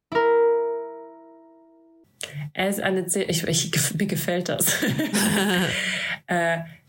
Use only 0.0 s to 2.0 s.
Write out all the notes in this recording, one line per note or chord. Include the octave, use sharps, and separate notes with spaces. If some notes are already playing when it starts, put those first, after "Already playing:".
E4 A#4